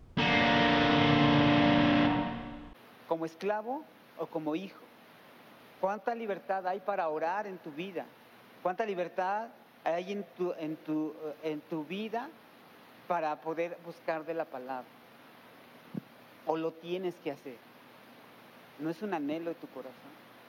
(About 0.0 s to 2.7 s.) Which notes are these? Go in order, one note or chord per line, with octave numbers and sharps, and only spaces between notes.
D3 A#3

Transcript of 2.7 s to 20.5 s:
¿Como esclavo o como hijo? ¿Cuánta libertad hay para orar en tu vida? ¿Cuánta libertad hay en tu, en tu, en tu vida para poder buscar de la palabra? ¿O lo tienes que hacer? no es un anhelo de tu corazón